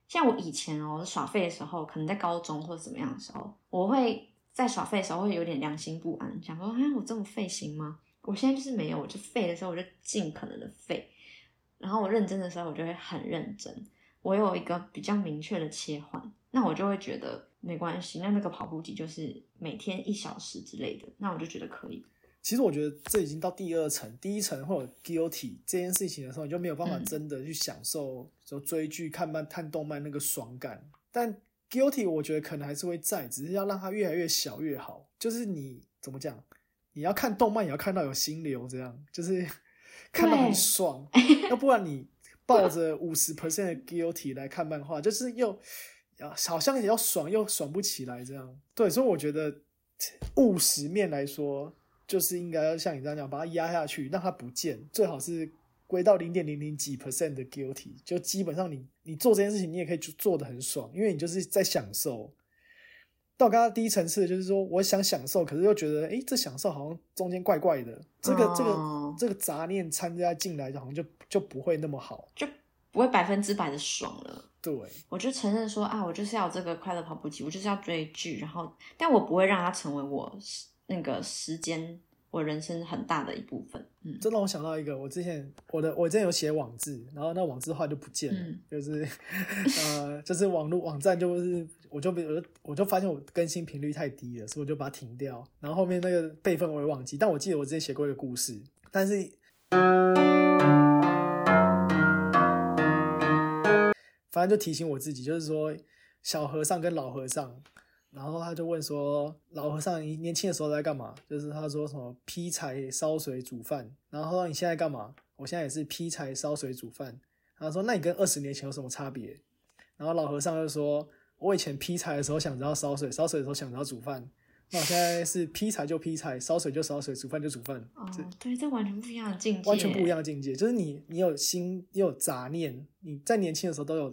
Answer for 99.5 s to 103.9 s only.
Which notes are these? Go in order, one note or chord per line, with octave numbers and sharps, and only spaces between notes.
F#3
D4
D3
F3
F#2
D#3
F2
D#3
D#3
G#3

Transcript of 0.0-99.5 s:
像我以前哦耍废的时候，可能在高中或者怎么样的时候，我会在耍废的时候会有点良心不安，想说啊我这么废行吗？我现在就是没有，我就废的时候我就尽可能的废，然后我认真的时候我就会很认真。我有一个比较明确的切换，那我就会觉得没关系。那那个跑步机就是每天一小时之类的，那我就觉得可以。其实我觉得这已经到第二层，第一层或者 guilty 这件事情的时候，你就没有办法真的去享受，就追剧、看漫、看动漫那个爽感。但 guilty 我觉得可能还是会在，只是要让它越来越小越好。就是你怎么讲，你要看动漫也要看到有心流，这样就是看到很爽，要不然你。抱着五十 percent 的 guilty 来看漫画，就是又 啊好像也要爽又爽不起来这样。对，所以我觉得务实面来说，就是应该要像你这样讲，把它压下去，让它不见，最好是 归到零点零零几 percent 的 guilty，就基本上你你做这件事情，你也可以做做的很爽，因为你就是在享受。到刚刚第一层次，就是说我想享受，可是又觉得，哎，这享受好像中间怪怪的，这个这个这个杂念参加进来，好像就就不会那么好，就不会百分之百的爽了。对，我就承认说啊，我就是要这个快乐跑步机，我就是要追剧，然后，但我不会让它成为我那个时间。我人生很大的一部分，嗯，这让我想到一个，我之前我的我之前有写网志，然后那网志后来就不见了，就是呃，就是网络网站就是我就我就我就发现我更新频率太低了，所以我就把它停掉，然后后面那个备份我也忘记，但我记得我之前写过一个故事，但是